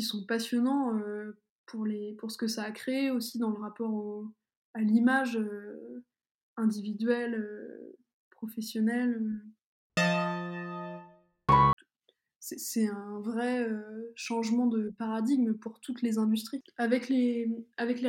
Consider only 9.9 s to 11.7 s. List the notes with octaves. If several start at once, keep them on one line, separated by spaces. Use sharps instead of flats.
F3 D#5 A5
C#2 B5 C#6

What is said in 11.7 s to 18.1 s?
C'est un vrai changement de paradigme pour toutes les industries. Avec les, avec les